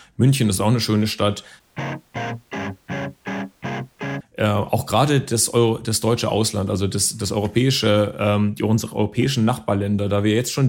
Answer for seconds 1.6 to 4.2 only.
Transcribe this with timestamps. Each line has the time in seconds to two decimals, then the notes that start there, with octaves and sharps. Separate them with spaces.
1.78 C#3 F3 A#3 D#4
2.16 A#2 G#3 C4 F4 A#4
2.53 G2 D#3 G#3 C#4 G4
2.90 F2 C#3 G3 C#4
3.27 G3 C#4 G#4
3.64 C3 G3 A#3 F4 G#4
4.01 C#3 G3 C#4 G#4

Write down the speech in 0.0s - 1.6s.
München ist auch eine schöne Stadt.